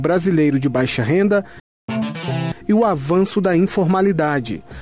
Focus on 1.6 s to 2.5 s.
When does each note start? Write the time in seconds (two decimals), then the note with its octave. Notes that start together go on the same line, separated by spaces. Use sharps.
1.89 C3 A3
2.02 D3
2.15 E3
2.23 F3
2.28 C3 E3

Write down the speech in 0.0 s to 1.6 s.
brasileiro de baixa renda,